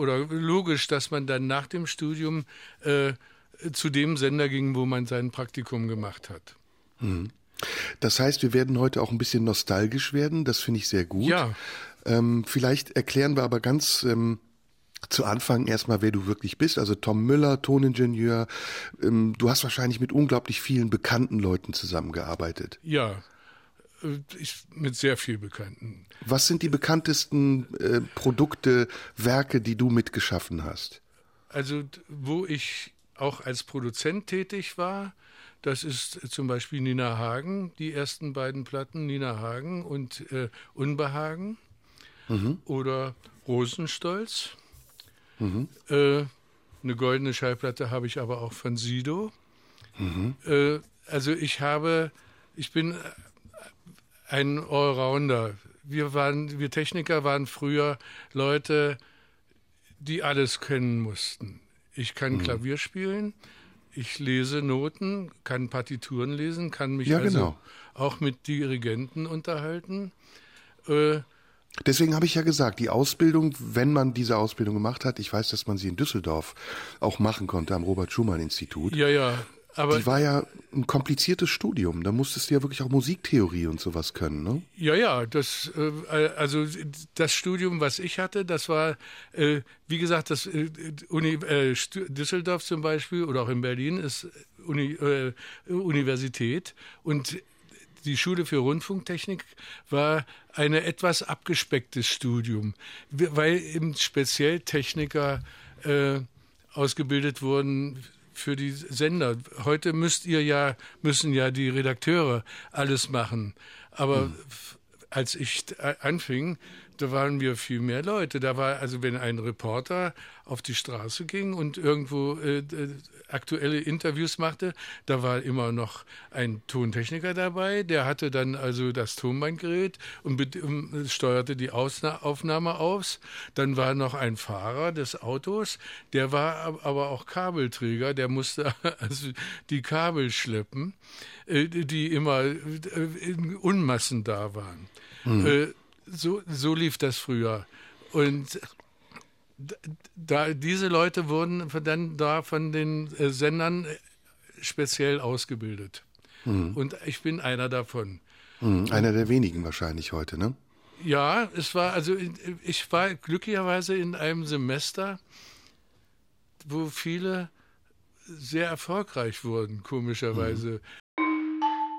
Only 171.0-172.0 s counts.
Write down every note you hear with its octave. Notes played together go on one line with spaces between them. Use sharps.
D#4
A5